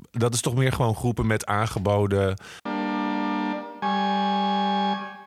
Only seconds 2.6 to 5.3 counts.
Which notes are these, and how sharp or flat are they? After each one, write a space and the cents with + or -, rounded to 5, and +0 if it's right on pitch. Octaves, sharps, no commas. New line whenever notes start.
G3 +25 A#3 +30 D4 +20
G3 +0 G#5 +0 C#6 -20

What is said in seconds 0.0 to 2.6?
Dat is toch meer gewoon groepen met aangeboden...